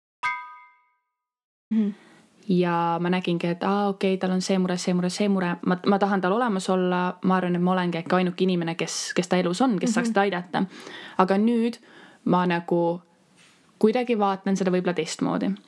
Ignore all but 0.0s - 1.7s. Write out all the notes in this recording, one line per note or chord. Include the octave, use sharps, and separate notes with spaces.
B5 D#6 G6 C7 C#7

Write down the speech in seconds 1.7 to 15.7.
-hmm. Ja ma nägingi, et aa, okei okay,, tal on see mure, see mure, see mure, ma, ma tahan tal olemas olla, ma arvan, et ma olengi äkki ainuke inimene, kes, kes ta elus on, kes mm -hmm. saaks teda aidata. aga nüüd ma nagu kuidagi vaatan seda võib-olla teistmoodi mm.